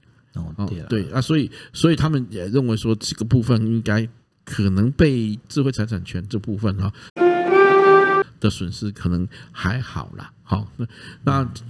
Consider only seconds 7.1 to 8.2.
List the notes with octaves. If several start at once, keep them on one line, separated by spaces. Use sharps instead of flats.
F4
G4
G4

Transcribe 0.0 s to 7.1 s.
哦，对对啊，所以所以他们也认为说这个部分应该。可能被智慧财产权这部分哈